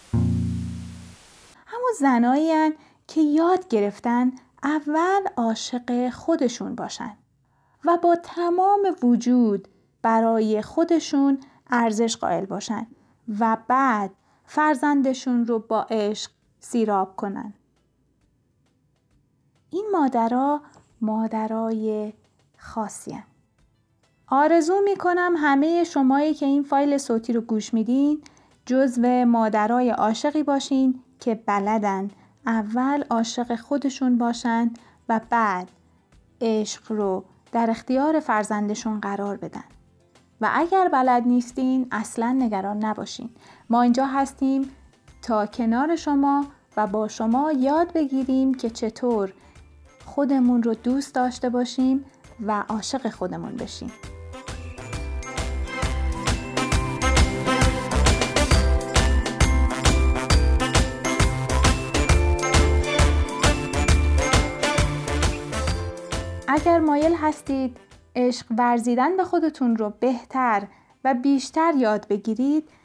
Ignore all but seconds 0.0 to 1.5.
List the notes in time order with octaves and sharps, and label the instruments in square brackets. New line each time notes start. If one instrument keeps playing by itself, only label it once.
[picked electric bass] F2 A#2